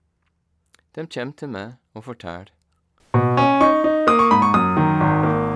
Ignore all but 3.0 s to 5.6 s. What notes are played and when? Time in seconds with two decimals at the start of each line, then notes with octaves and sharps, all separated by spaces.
3.14 B2
3.37 C#4
3.61 D#4 C#6
3.84 D#4
4.07 A#3 D#6
4.19 C#6
4.31 G#2 B5
4.42 C#6
4.54 F#2 D#6
4.77 D#3
5.00 G#1
5.23 A#3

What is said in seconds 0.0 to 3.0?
De kommer til meg og forteller